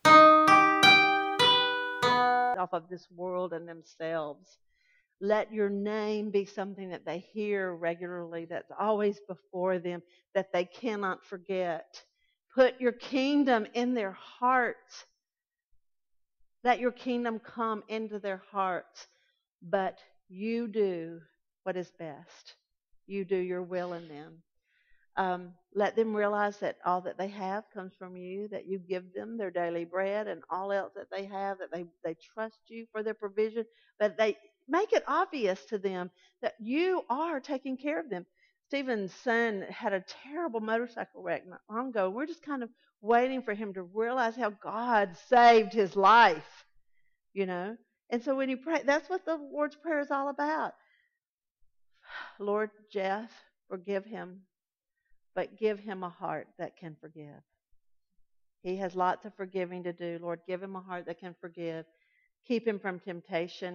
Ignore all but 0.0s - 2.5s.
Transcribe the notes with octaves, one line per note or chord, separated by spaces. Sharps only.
D#4
G4
G5
B4
B3